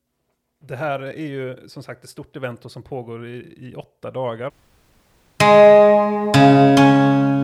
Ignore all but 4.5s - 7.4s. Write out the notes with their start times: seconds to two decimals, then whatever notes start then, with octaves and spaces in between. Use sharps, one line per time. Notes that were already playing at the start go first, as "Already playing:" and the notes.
5.40 G#3
6.34 C#3
6.77 C#4